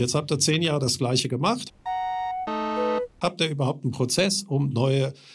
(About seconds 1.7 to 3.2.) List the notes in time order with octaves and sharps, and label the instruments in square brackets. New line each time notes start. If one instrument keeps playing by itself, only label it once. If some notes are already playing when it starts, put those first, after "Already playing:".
[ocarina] F#5 [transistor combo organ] A#5
[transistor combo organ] A3 D#4
[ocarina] B4